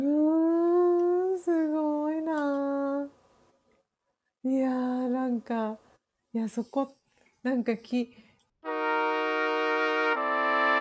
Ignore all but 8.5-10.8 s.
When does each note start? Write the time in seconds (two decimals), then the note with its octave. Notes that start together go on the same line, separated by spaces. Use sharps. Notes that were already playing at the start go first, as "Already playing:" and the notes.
8.65 D#4 F#4 A#4
10.15 C4 E4 A4 D5